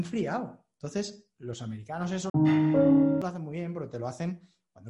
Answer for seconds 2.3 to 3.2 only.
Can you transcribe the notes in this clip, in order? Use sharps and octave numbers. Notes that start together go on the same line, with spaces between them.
D#3
C#4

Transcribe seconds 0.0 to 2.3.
enfriado. Entonces, los americanos eso